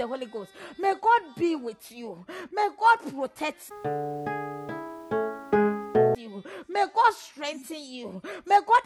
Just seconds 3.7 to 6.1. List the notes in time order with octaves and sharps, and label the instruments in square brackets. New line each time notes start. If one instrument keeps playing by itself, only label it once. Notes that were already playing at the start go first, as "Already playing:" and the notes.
Already playing: [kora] G#4
D3
G#4
E4
[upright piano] A3 [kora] C#4
[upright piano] G#3 [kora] G#4
[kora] B2 [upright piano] A3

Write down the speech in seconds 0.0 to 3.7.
the Holy Ghost. May God be with you. May God protect